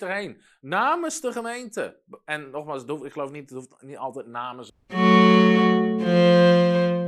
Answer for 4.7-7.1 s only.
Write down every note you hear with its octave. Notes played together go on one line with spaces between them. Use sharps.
F#3 A3 F#4
F3 C5